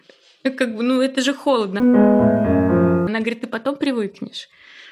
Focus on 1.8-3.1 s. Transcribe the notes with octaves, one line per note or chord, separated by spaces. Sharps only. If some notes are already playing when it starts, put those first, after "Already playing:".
Already playing: B3
G#3
A2
F#2
F3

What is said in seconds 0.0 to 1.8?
Как бы, ну это же холодно.